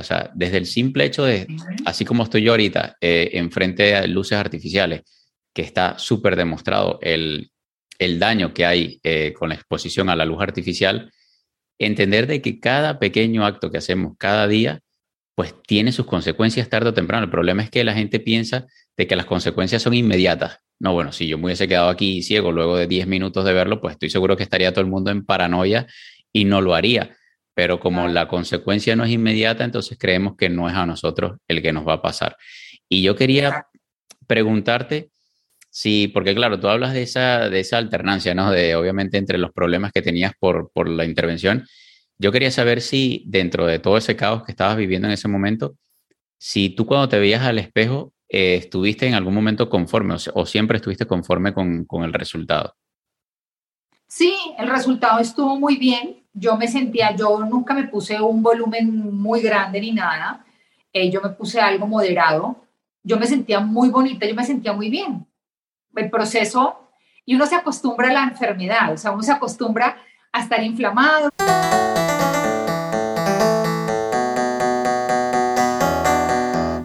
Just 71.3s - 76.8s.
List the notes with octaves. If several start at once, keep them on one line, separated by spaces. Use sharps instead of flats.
G4
E3 F#4
E4
A2 F#4
E3 E4
D4
E3 C#4
D4
A2
E3
A2
E3
G3
E3 A3
E3
A2
B2
B2
B2
B2
B2
B2
B2 B3
E2 C#4
B2 D4
B2
E2